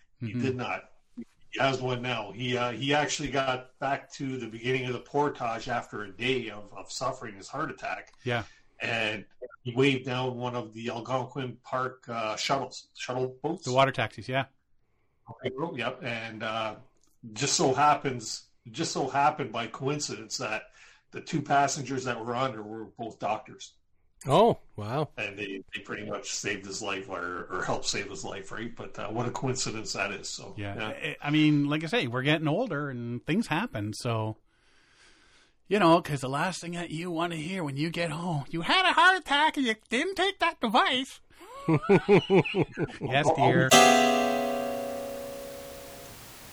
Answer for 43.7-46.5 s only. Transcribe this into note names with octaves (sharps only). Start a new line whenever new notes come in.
C#3 B3 G4 G#4 C5 E5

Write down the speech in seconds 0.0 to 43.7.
He Mm-hmm. did not. He has one now. He uh, he actually got back to the beginning of the portage after a day of, of suffering his heart attack, Yeah, and he waved down one of the Algonquin Park uh, shuttles, shuttle boats. the water taxis. Yeah, Yep, and uh, just so happens, just so happened by coincidence that the two passengers that were on there were both doctors, Oh wow! and they, they pretty much saved his life or, or helped save his life, right? But uh, what a coincidence that is. So yeah. I, I mean, like I say, we're getting older and things happen. So. You know, because the last thing that you want to hear when you get home, you had a heart attack and you didn't take that device. yes, I'll- I'll be dear.